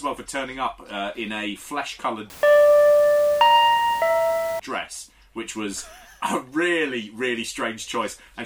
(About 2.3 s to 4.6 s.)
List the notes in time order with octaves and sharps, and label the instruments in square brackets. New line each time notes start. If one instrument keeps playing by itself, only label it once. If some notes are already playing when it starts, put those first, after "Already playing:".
[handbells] D5
A#5
E5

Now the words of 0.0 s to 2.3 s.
as well for turning up uh, in a flesh-coloured